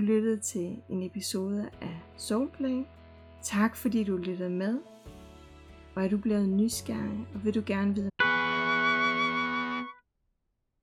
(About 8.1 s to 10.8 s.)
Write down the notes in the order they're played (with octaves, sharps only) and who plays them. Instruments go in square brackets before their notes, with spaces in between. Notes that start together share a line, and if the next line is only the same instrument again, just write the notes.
[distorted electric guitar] B3 G#4 [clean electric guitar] B4 [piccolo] C#6